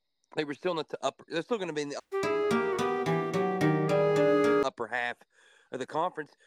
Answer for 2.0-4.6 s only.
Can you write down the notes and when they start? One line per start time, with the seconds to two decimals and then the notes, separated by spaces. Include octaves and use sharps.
2.12 G4
2.23 E4 G#4
2.51 A#3 G4
2.73 F#4
2.78 B3 G4
3.06 E3 G4
3.33 F#3 G4
3.61 D#3 G4
3.88 G3 G#4
4.16 D4
4.44 A#3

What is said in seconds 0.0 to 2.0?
They were still in the upper. They're still going to be in the